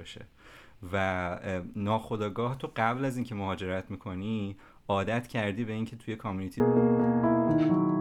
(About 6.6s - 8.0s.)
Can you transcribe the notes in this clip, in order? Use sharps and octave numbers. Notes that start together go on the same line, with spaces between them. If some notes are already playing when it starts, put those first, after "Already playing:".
Already playing: B2 A#3 G#4
A#3
A#3
E4
D#3
F#3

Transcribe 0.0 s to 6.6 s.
بشه. و ناخداگاه تو قبل از اینکه مهاجرت می‌کنی عادت کردی به اینکه توی کامیونیتی